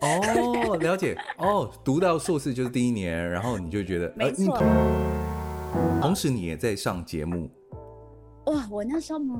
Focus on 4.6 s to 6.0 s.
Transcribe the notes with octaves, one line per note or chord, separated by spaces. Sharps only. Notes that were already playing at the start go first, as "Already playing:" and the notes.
Already playing: D#2 D#3 F#3 A3 C5
F#2 E3 B3